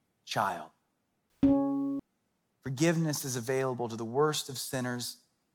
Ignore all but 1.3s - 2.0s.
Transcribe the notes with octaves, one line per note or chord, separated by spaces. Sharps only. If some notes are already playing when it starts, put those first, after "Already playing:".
C#4